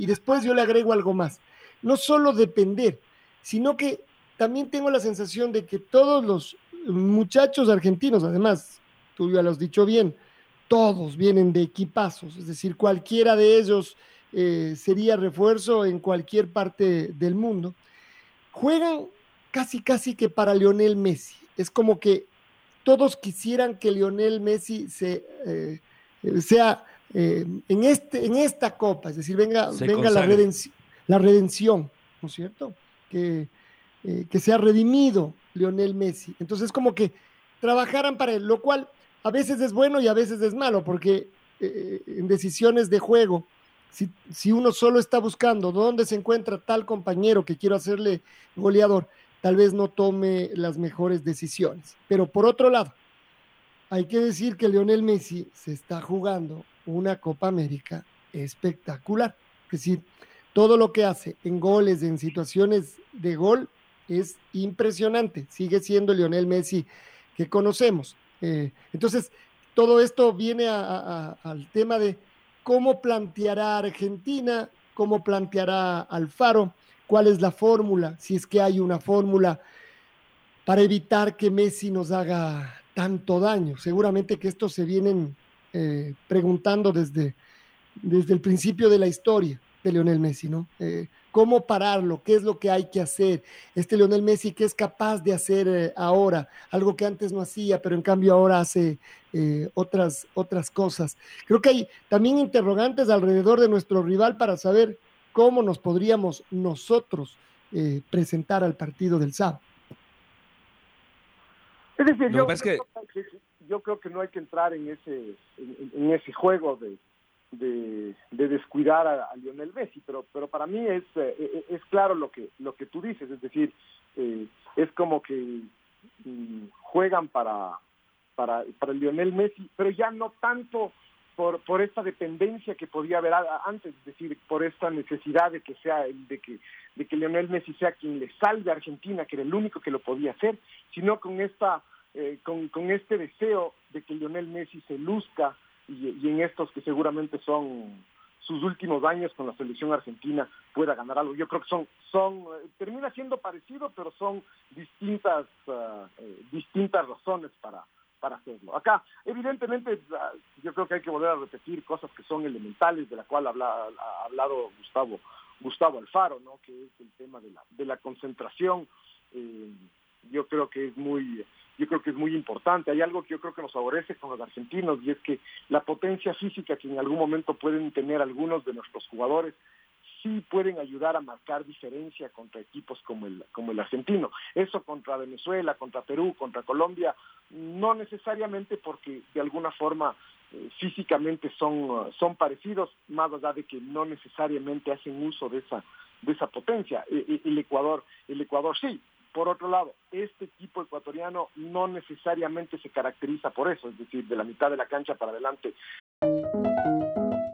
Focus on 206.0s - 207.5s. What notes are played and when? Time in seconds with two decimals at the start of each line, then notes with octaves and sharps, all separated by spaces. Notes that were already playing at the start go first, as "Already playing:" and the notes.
206.22 D#3 D5
206.43 D#5
206.54 G#3 B3
206.64 E5
206.77 F#5
206.85 D#3 F5
207.01 D#5
207.16 G#3 B3 E5
207.32 E5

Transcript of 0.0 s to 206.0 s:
Y después yo le agrego algo más. No solo depender, sino que también tengo la sensación de que todos los muchachos argentinos, además, tú ya lo has dicho bien, todos vienen de equipazos, es decir, cualquiera de ellos eh, sería refuerzo en cualquier parte del mundo, juegan casi, casi que para Lionel Messi. Es como que todos quisieran que Lionel Messi se, eh, sea eh, en, este, en esta copa, es decir, venga, venga la, redención, la redención, ¿no es cierto? Que, que sea redimido Lionel Messi. Entonces, como que trabajaran para él, lo cual a veces es bueno y a veces es malo, porque en decisiones de juego, si, si, uno solo está buscando dónde se encuentra tal compañero que quiero hacerle goleador, tal vez no tome las mejores decisiones. Pero por otro lado, hay que decir que Lionel Messi se está jugando una Copa América espectacular. Es decir, todo lo que hace en goles, en situaciones de gol, es impresionante. Sigue siendo Lionel Messi que conocemos. Eh, entonces, todo esto viene al tema de cómo planteará Argentina, cómo planteará Alfaro cuál es la fórmula, si es que hay una fórmula para evitar que Messi nos haga tanto daño. Seguramente que esto se vienen eh, preguntando desde, desde el principio de la historia de Lionel Messi, ¿no? Eh, ¿Cómo pararlo? ¿Qué es lo que hay que hacer? Este Lionel Messi, ¿qué es capaz de hacer eh, ahora? Algo que antes no hacía, pero en cambio ahora hace otras, otras cosas. Creo que hay también interrogantes alrededor de nuestro rival para saber cómo nos podríamos nosotros eh, presentar al partido del sábado. Es decir, yo, creo que, no hay que entrar en ese, en, ese juego de, de, descuidar a, Lionel Messi, pero, pero para mí es, eh, es claro lo que, lo que tú dices, es decir, eh, es como que mm, juegan para, para, para Lionel Messi, pero ya no tanto por, por esta dependencia que podía haber antes, es decir, por esta necesidad de que sea, de que, de que Lionel Messi sea quien le salve a Argentina, que era el único que lo podía hacer, sino con esta, eh, con, con este deseo de que Lionel Messi se luzca y, y en estos que seguramente son sus últimos años con la selección argentina pueda ganar algo. Yo creo que son, son, eh, termina siendo parecido, pero son distintas, uh, distintas razones para, para hacerlo. Acá, evidentemente, ah, yo creo que hay que volver a repetir cosas que son elementales, de la cual ha hablado Gustavo, Gustavo Alfaro, ¿no? que es el tema de la, de la concentración. Eh, yo creo que es muy yo creo que es muy importante. Hay algo que yo creo que nos favorece con los argentinos y es que la potencia física que en algún momento pueden tener algunos de nuestros jugadores sí pueden ayudar a marcar diferencia contra equipos como el, como el argentino. Eso contra Venezuela, contra Perú, contra Colombia, no necesariamente porque de alguna forma eh, físicamente son, son parecidos, más allá de que no necesariamente hacen uso de esa, de esa potencia. E, e, el Ecuador, el Ecuador sí. Por otro lado, este equipo ecuatoriano no necesariamente se caracteriza por eso, es decir, de la mitad de la cancha para adelante,